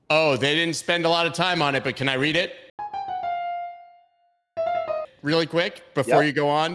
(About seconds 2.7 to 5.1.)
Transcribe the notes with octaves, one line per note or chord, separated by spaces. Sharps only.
G#5
G5
F#5
F5
E5
F5
E5
D#5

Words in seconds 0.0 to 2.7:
Oh, they didn't spend a lot of time on it, but can I read it